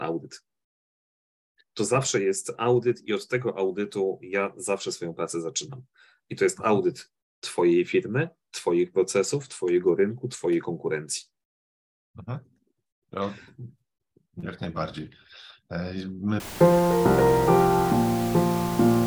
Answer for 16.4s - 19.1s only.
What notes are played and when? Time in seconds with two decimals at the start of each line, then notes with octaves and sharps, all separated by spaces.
16.60 F3 C5
16.90 A#4
17.05 C2
17.18 A#4
17.48 F3 G4
17.92 A#2
18.35 F3
18.79 A#2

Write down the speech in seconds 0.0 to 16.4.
audyt to zawsze jest audyt i od tego audytu ja zawsze swoją pracę zaczynam. I to jest audyt Twojej firmy, Twoich procesów, Twojego rynku, Twojej konkurencji. Aha. No, jak najbardziej. E, my